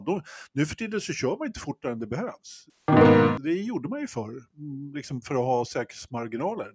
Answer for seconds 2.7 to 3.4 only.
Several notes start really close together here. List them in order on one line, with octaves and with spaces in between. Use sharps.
D#3 B2 G#2 A#3 B3